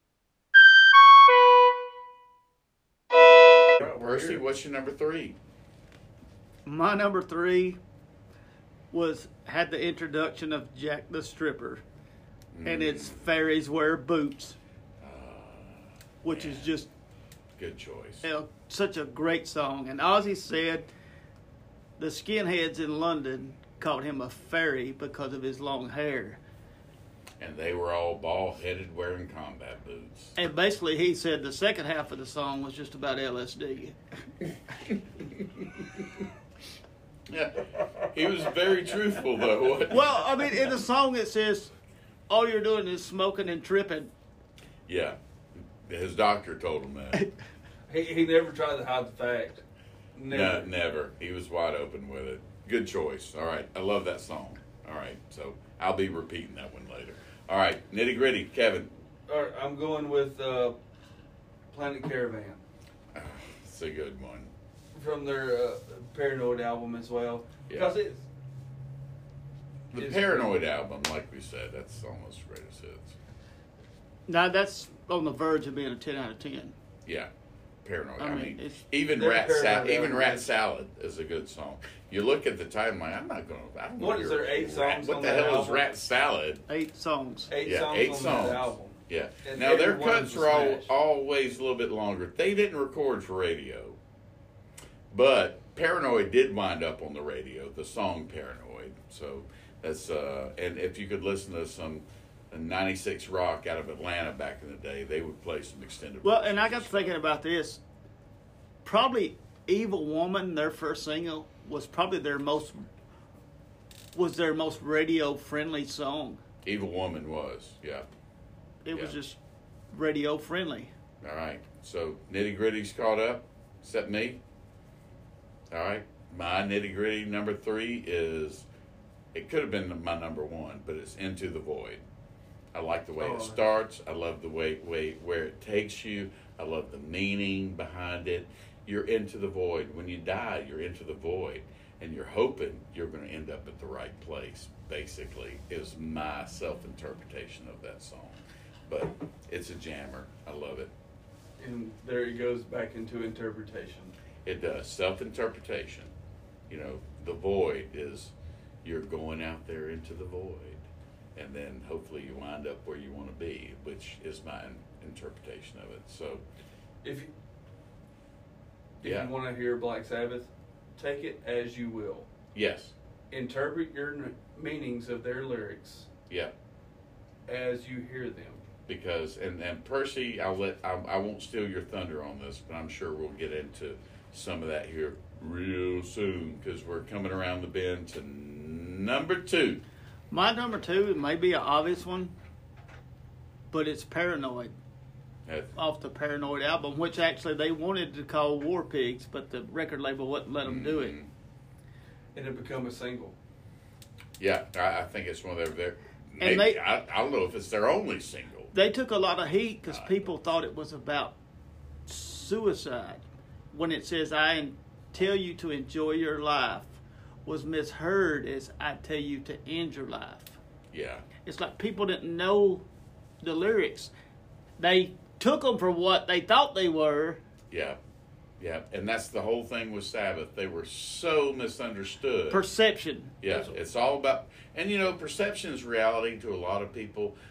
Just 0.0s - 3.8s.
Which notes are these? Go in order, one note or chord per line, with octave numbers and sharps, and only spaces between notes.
G6
C#6
B4
B4 E5